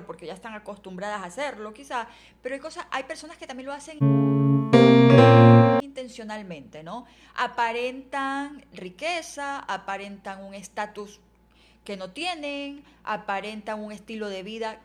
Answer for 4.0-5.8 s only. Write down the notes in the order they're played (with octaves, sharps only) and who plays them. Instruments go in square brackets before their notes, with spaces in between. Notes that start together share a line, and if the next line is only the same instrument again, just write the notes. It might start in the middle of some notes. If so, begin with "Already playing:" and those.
Already playing: [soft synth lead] C#3 [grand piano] A3
[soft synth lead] C3 [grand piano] A#3
[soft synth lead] C3 [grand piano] C#4
[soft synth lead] A#2 [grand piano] C4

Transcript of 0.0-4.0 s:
porque ya están acostumbradas a hacerlo, quizá. Pero hay, cosas, hay personas que también lo hacen